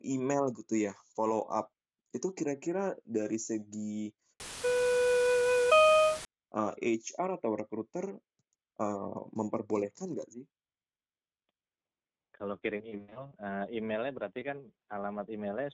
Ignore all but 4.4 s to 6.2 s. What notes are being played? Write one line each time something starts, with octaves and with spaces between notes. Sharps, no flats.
B4
D#5